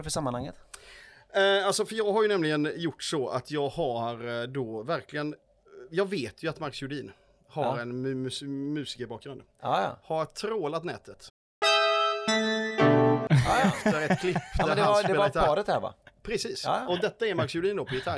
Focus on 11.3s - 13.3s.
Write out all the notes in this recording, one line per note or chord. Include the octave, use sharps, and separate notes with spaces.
G#4 E5 D#6 E6 G6
A3 A6 B6
B2 D3 A3 G4